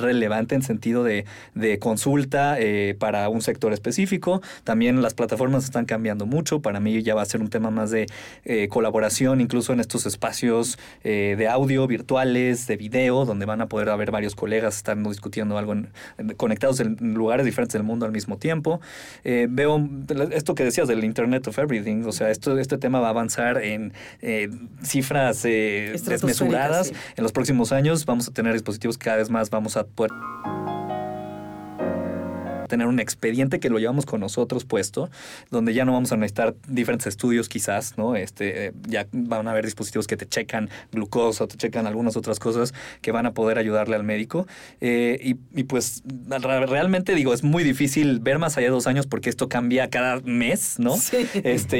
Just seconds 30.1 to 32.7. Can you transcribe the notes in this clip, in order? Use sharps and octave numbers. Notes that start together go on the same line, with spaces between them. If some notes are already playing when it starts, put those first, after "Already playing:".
Already playing: A#2 A#3 C#6 D#6 F6
C6 D#6
G#2 D#3 F#3 G#5 C6
F5 G#5
D#5 F#5
F#2 F3 A#3 C#4 C5 D#5
C#5 F5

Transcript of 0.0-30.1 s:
relevante en sentido de, consulta eh, para un sector específico. También las plataformas están cambiando mucho. Para mí ya va a ser un tema más de eh, colaboración, incluso en estos espacios de audio virtuales, de video, donde van a poder haber varios colegas estando discutiendo algo en- conectados en lugares diferentes del mundo al mismo tiempo. Eh, veo esto que decías del Internet of Everything, o sea, esto, este tema va a avanzar en eh, cifras eh, desmesuradas. sí. En los próximos años vamos a tener dispositivos que cada vez más vamos a poder